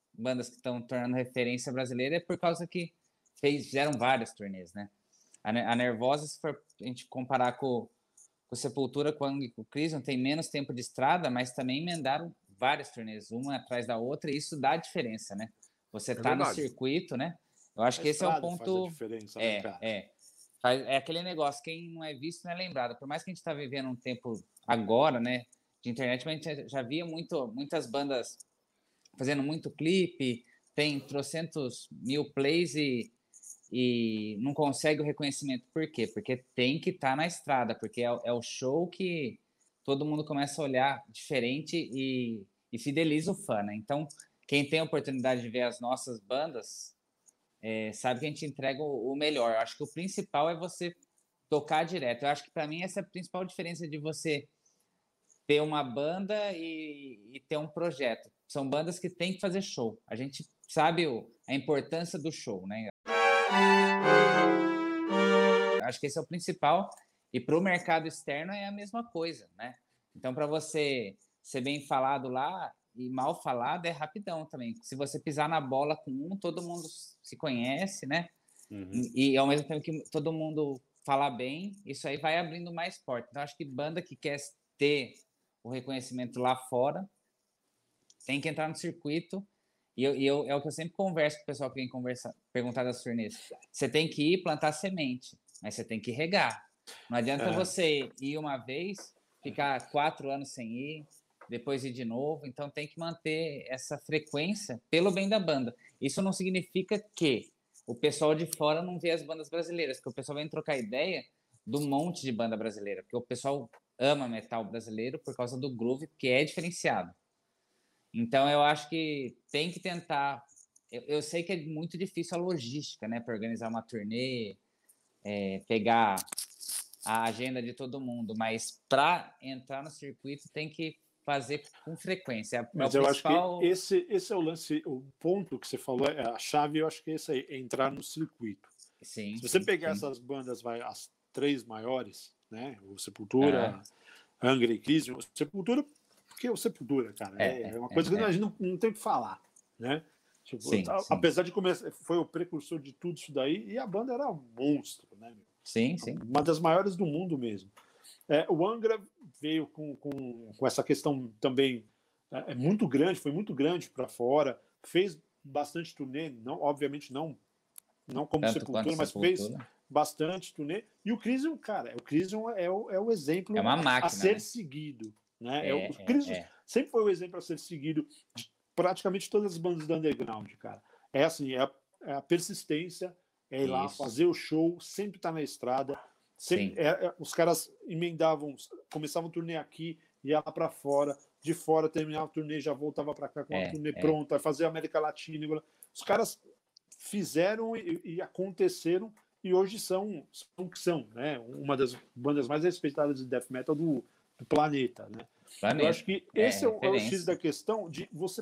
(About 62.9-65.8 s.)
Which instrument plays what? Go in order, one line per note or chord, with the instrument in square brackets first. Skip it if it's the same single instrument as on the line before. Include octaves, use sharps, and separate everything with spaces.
[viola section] A#4 C#5 E5 G5 G#5
G3 G4 F#5 A5 B5
D#3 F#3 G4 G#4 C5 F#5
E4
G3 A#4 D5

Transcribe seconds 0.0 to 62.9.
bandas que estão tornando referência brasileira é por causa que fez, fizeram várias turnês, né? A, Nervosa, se for a gente comparar com, com Sepultura, com o Crisium, tem menos tempo de estrada, mas também emendaram várias turnês, uma atrás da outra, e isso dá diferença, né? Você está é no circuito, né? Eu acho a que esse é o ponto. A é, né, é. É aquele negócio, quem não é visto não é lembrado. Por mais que a gente está vivendo um tempo agora, né? De internet, mas a gente já via muito, muitas bandas fazendo muito clipe, tem trocentos mil plays e e não consegue o reconhecimento. Por quê? Porque tem que estar tá na estrada, porque é, é, o show que todo mundo começa a olhar diferente e, e fideliza o fã, né? Então, quem tem a oportunidade de ver as nossas bandas é, sabe que a gente entrega o, o melhor. Eu acho que o principal é você tocar direto. Eu acho que para mim essa é a principal diferença de você ter uma banda e, e ter um projeto. São bandas que têm que fazer show. A gente sabe o, a importância do show, né?